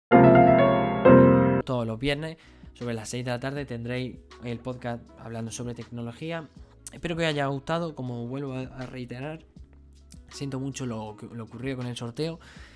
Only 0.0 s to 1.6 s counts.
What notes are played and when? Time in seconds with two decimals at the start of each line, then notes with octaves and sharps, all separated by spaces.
0.11 C#2 C3 F3 A#3 F5
0.24 E5
0.35 F5
0.47 E5
0.58 C#5
1.05 F2 C3 G3 A#3 C5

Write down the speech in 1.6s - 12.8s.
todos los viernes, sobre las 6 de la tarde, tendréis el podcast hablando sobre tecnología. Espero que os haya gustado, como vuelvo a reiterar, siento mucho lo, lo ocurrido con el sorteo.